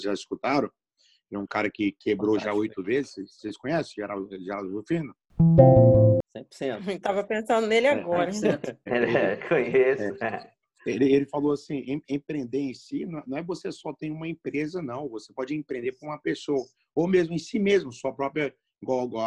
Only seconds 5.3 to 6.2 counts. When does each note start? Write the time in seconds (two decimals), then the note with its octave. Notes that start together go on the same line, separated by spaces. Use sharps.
5.40 E3
5.58 C3 F3 C4 E4
5.76 A#2
5.94 A2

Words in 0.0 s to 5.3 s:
já escutaram. é um cara que quebrou já oito vezes. Vocês conhecem Geraldo, Geraldo Rufino?